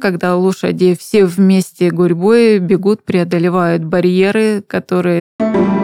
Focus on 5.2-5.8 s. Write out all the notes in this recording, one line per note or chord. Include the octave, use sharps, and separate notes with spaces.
A3
G3
F3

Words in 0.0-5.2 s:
когда лошади все вместе гурьбой бегут, преодолевают барьеры, которые